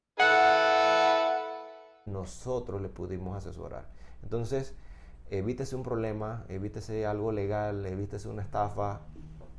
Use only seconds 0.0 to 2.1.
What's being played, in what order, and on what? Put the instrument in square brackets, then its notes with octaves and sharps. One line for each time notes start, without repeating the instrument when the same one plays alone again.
[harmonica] E4 A4 B4 [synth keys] F#5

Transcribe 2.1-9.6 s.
nosotros le pudimos asesorar. Entonces, evítese un problema, evítese algo legal, evítese una estafa,